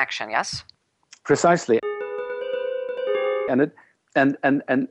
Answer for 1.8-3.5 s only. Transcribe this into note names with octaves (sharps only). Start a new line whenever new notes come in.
G#4
B4
B4
B4
C5
B4
B4
C5
G#4
G4
G#4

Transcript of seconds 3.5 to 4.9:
And it, and and and